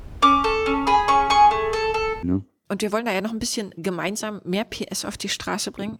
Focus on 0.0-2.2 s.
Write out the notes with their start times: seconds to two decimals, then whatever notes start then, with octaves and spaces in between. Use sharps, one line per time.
0.22 C#4 D6
0.44 A4
0.66 C#4
0.87 G#4 B5
1.08 C#4 C#6
1.30 G#4 C#6
1.51 A3
1.73 A4
1.94 A4